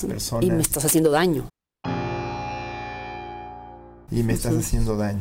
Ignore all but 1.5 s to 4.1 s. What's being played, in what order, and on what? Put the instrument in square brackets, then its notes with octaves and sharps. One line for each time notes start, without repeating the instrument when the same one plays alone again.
[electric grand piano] A#1 F2 C3 [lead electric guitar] F#5 G#5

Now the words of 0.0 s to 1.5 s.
personas. Y me estás haciendo daño.